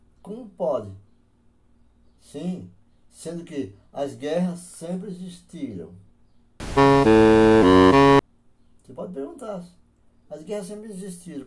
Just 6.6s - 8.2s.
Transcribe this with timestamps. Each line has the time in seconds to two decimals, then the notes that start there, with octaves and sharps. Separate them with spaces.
6.77 C#3
7.05 A2
7.63 F#2
7.92 C#3